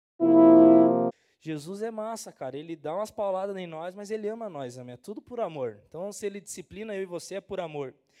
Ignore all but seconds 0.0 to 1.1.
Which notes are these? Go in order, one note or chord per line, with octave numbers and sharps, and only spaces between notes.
C3 F3 A#3 E4